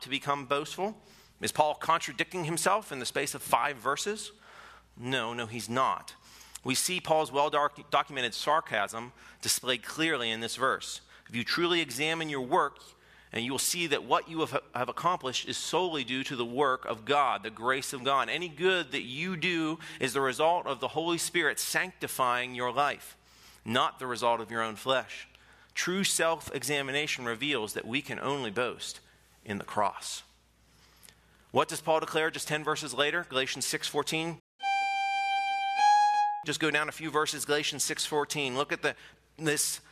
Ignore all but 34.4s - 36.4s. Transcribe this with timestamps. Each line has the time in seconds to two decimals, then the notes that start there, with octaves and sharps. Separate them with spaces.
34.62 G5
35.76 G#5